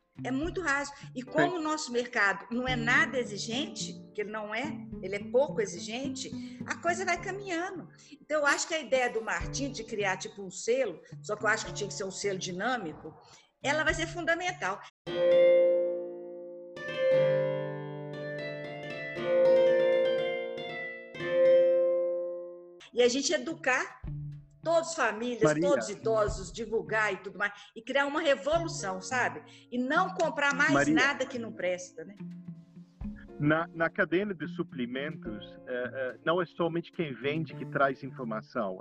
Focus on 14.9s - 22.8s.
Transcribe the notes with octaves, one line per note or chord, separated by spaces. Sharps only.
F3 A#3 D4 G5
F5
D5
C5
D5
D3 G3 D4
D5
E5
F5
D5
E5
F3 A#3 D4
A#4
C5
D5
F5
F5
G5
F5
F5
E5
C5
F3 C4 D5
C5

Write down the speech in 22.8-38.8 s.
E a gente educar todos os famílias, Maria. todos idosos, divulgar e tudo mais, e criar uma revolução, sabe? E não comprar mais Maria. nada que não presta, né? Na, na cadeia de suprimentos, uh, uh, não é somente quem vende que traz informação.